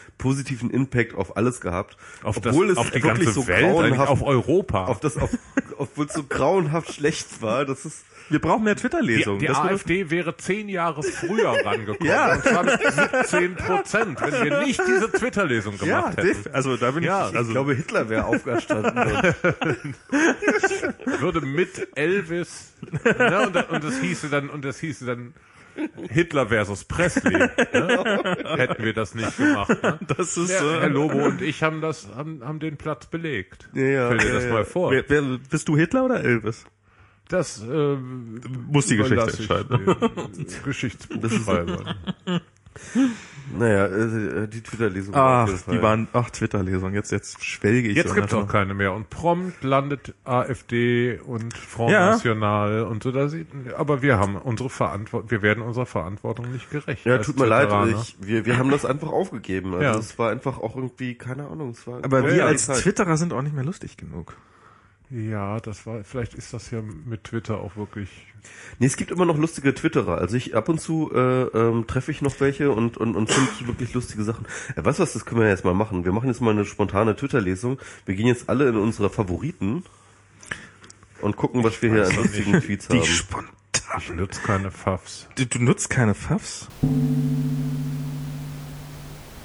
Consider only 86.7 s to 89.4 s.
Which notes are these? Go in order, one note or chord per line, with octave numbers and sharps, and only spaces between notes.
D3 B3 C4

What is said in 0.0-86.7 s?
positiven Impact auf alles gehabt, auf, obwohl das, es auf die wirklich ganze so Welt, grauenhaft, auf Europa. auf das, auf, obwohl es so grauenhaft schlecht war. Das ist Wir brauchen mehr die, Twitter-Lesungen. die Das wird- AfD wäre zehn Jahre früher rangekommen. Ja. Und zwar mit 17 Prozent, wenn wir nicht diese Twitter-Lesung ja, gemacht hätten. def- also da bin Ja, ich, also ich glaube, Hitler wäre aufgestanden. Würde mit Elvis, ne, und, und das hieße dann, und das hieße dann Hitler versus Presley. Ne? Hätten wir das nicht gemacht. Ne? das ist Ja, äh, Herr Lobo und ich haben das, haben, haben den Platz belegt. Ja, ja, Stell dir ja, das ja. mal vor. wer, wer, bist du Hitler oder Elvis? Das äh, Muss die Geschichte entscheiden. den Geschichtsbuchschreibern. Naja, äh, die Twitter-Lesung. Ach, die waren, ach, Twitter-Lesung, jetzt, jetzt schwelge ich. Jetzt gibt's auch keine mehr. Und prompt landet AfD und Front Ja. National und so. Da sieht, aber wir haben unsere Verantwortung, wir werden unserer Verantwortung nicht gerecht. Ja, tut mir leid, ich, wir, wir haben das einfach aufgegeben. Also Ja. es war einfach auch irgendwie, keine Ahnung, es war. Aber wir als Zeit. Twitterer sind auch nicht mehr lustig genug. Ja, das war, vielleicht ist das ja mit Twitter auch wirklich. Nee, es gibt immer noch lustige Twitterer. Also ich ab und zu äh, ähm, treffe ich noch welche und und und finde wirklich lustige Sachen. Äh, weißt du was, das können wir jetzt mal machen. Wir machen jetzt mal eine spontane Twitter-Lesung. Wir gehen jetzt alle in unsere Favoriten und gucken, was wir hier an lustigen Tweets Die haben. spontan. Ich nutze keine Pfaffs. Du, du nutzt keine Pfaffs?